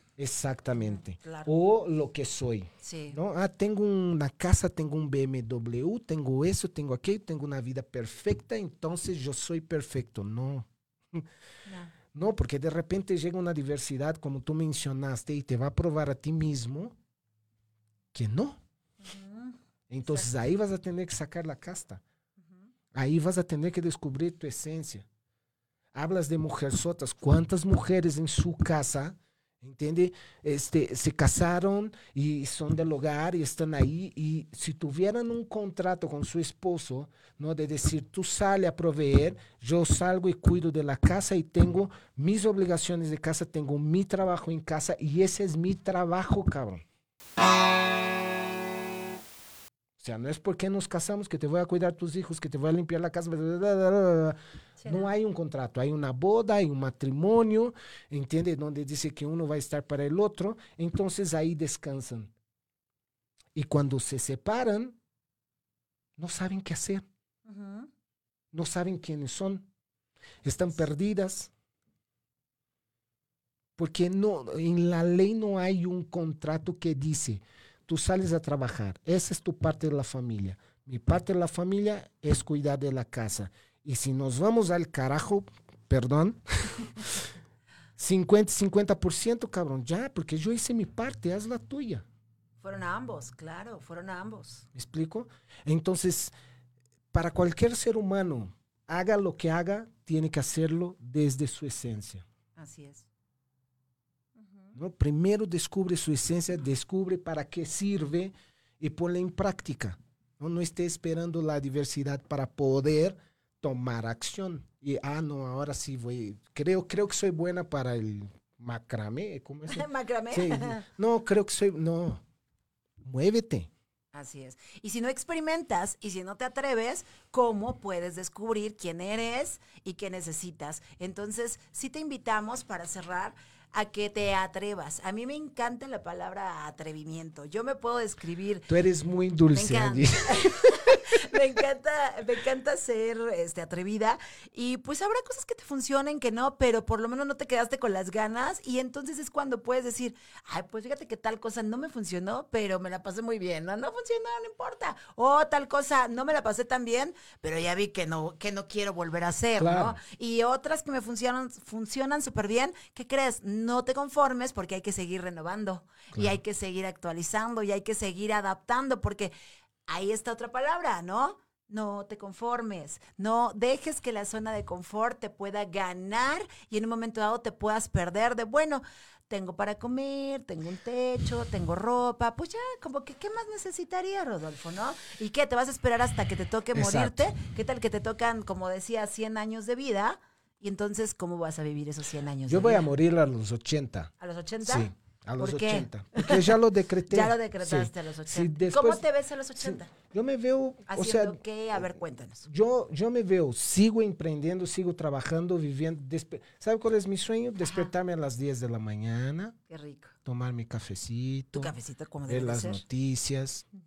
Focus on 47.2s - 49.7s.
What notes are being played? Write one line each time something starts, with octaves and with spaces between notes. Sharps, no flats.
A2 F#3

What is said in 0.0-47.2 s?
Exactamente. O lo que soy. ¿no? Ah, tengo una casa, tengo un BMW, tengo eso, tengo aquello, tengo una vida perfecta, entonces yo soy perfecto. No. No, porque de repente llega una diversidad, como tú mencionaste, y te va a probar a ti mismo que no. Entonces ahí vas a tener que sacar la casta. Ahí vas a tener que descubrir tu esencia. Hablas de mujerzotas. ¿Cuántas mujeres en su casa ¿Entiende? Este, se casaron y son del hogar y están ahí. Y si tuvieran un contrato con su esposo, ¿no? De decir, tú sale a proveer, yo salgo y cuido de la casa y tengo mis obligaciones de casa, tengo mi trabajo en casa y ese es mi trabajo, cabrón.